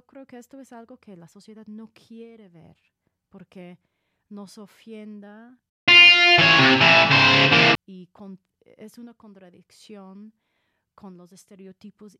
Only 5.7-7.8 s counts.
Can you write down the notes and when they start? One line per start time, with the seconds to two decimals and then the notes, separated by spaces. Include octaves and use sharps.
5.88 F4
6.38 E3 C#5
6.59 C3
6.81 E3 A3
7.11 C#3 C5
7.52 E3 A#3